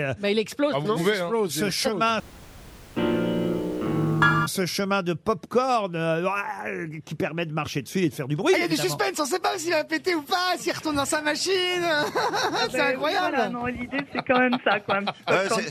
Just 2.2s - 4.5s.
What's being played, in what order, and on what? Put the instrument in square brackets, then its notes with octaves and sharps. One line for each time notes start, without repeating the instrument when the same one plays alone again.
[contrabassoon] B1 [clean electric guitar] A#2 F3 D4
[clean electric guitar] D#2 A2
[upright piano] D6 F6 G#6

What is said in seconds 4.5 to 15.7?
ce chemin de popcorn euh, ah, qui permet de marcher dessus et de faire du bruit. Ah, il y a du évidemment. suspense, on sait pas s'il va péter ou pas, s'il retourne dans sa machine. c'est Ben, incroyable. voilà, non, l'idée c'est quand même ça, quoi. Un petit Ouais, c'est-